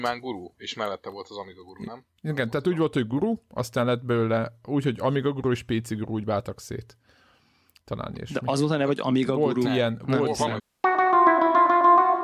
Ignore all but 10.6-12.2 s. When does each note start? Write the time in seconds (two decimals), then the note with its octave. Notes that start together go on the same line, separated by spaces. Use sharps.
10.84 F#4
10.98 F#4
11.13 F4
11.27 E4
11.41 E4
11.55 F4
11.70 F4
11.84 F4
11.98 F#4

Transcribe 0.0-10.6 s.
simán guru, és mellette volt az Amiga guru, nem? Igen, tehát úgy volt, hogy Guru, aztán lett belőle úgy, hogy Amiga Guru és PC Guru úgy váltak szét. Talán és De az volt a neve, hogy Amiga Volt guru. ilyen, Nem, volt van ilyen.